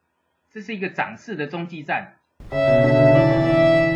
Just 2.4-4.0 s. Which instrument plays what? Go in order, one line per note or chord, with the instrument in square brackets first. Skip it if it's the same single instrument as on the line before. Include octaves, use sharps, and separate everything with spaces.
[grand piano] C#3 [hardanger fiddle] E5
[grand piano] B2
[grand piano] D3 [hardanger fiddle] E5
[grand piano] D3
[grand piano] E3 [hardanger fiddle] D5
[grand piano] E3
[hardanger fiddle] E5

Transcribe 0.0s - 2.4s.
这是一个展示的中继站，